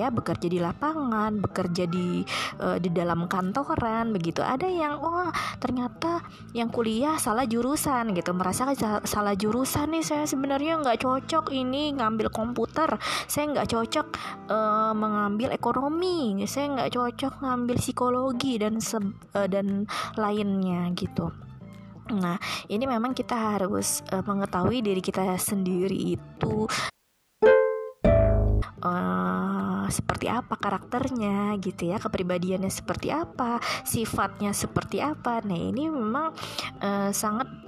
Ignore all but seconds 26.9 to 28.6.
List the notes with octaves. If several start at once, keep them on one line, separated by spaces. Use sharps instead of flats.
A4 C5
G#1 D#2 D5 E5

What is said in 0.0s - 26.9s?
ya. Bekerja di lapangan bekerja di uh, di dalam kantoran begitu. Ada yang oh ternyata yang kuliah salah jurusan gitu. Merasa salah jurusan nih saya sebenarnya nggak cocok ini ngambil komputer. Saya nggak cocok uh, mengambil ekonomi. Saya nggak cocok cocok ngambil psikologi dan se uh, dan lainnya gitu. Nah, ini memang kita harus uh, mengetahui diri kita sendiri itu